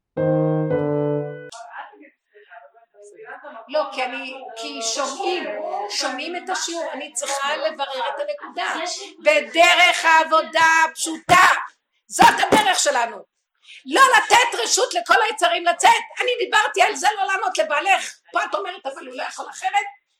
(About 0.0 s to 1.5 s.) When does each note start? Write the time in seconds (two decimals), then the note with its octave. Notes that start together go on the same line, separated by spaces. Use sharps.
0.17 D#3 C5
0.70 D3 B4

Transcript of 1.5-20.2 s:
אל תגידי. לא, כי אני, כי שומעים, שומעים את השיעור, אני צריכה לברר את הנקודה. בדרך העבודה הפשוטה, זאת הדרך שלנו. לא לתת רשות לכל היצרים לצאת. אני דיברתי על זה לא לענות לבעלך. פה את אומרת, אבל הוא לא יכול אחרת.